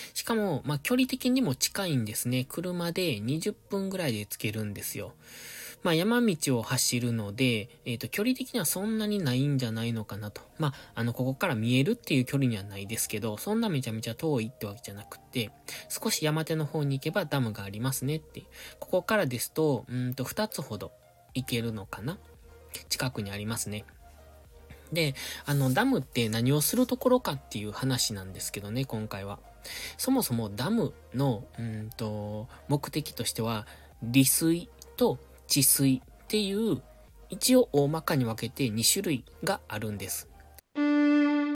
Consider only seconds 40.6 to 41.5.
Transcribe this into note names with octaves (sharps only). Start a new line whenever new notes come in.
D4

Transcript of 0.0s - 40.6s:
しかも、まあ、距離的にも近いんですね。車で20分ぐらいで着けるんですよ。まあ、山道を走るので、えっ、ー、と、距離的にはそんなにないんじゃないのかなと。まあ、あの、ここから見えるっていう距離にはないですけど、そんなめちゃめちゃ遠いってわけじゃなくて、少し山手の方に行けばダムがありますねって。ここからですと、うんと、二つほど行けるのかな近くにありますね。で、あの、ダムって何をするところかっていう話なんですけどね、今回は。そもそもダムの、うんと、目的としては、利水と治水っていう、一応大まかに分けて2種類があるんです。